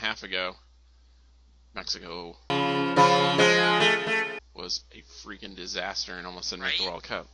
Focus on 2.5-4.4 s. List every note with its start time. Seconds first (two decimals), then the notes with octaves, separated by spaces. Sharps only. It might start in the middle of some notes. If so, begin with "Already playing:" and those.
Already playing: C#3 F3
2.96 C#3 F3
3.38 F3 G#3
3.80 A3
4.07 A3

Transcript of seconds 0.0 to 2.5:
half ago, Mexico